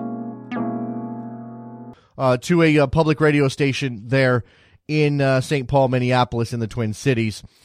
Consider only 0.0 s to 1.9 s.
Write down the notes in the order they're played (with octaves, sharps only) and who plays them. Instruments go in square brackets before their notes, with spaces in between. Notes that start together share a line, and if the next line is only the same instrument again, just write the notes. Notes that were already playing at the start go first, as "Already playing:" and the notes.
Already playing: [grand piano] B2 G#3 C#4 E4 [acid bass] A#3
[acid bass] B3
[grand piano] B2 G#3 C#4 E4 [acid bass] A#3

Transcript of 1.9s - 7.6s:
uh, to a, uh, public radio station there in uh, St. Paul, Minneapolis, in the Twin Cities.